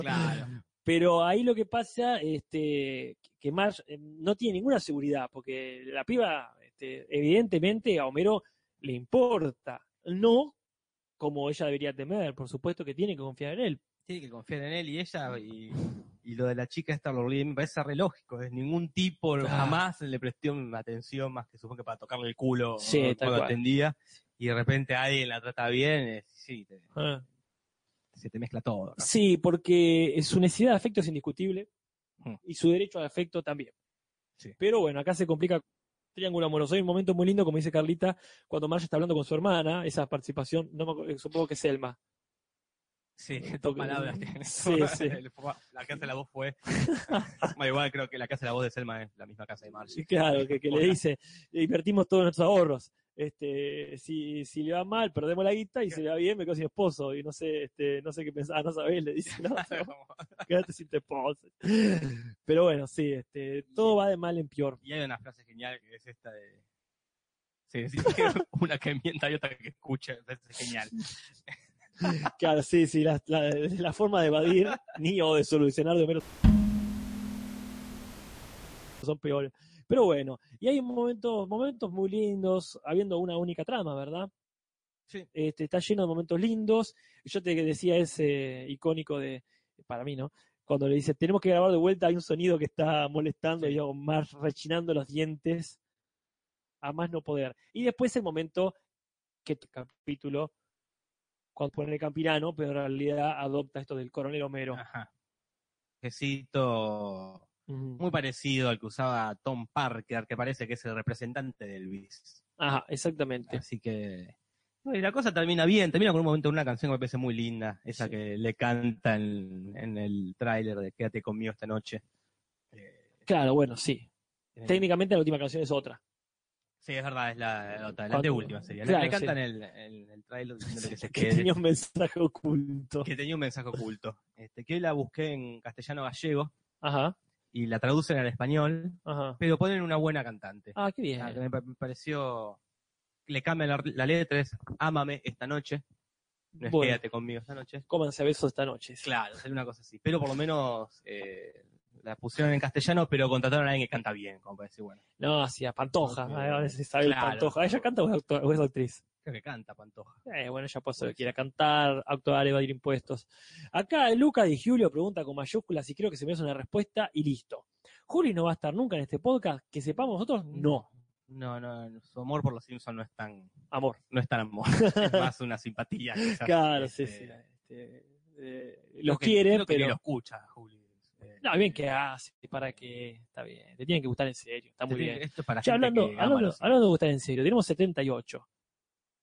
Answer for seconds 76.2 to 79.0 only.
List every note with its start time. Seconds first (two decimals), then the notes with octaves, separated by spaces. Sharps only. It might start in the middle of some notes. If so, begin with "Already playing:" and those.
76.44 G#3 B3